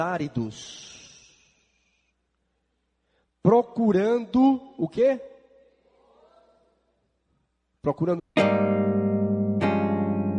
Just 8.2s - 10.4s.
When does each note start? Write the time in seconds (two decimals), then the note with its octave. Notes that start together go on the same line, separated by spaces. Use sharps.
8.37 G#2 G3 A#3 D#4
9.61 G2 F3 G#3 C#4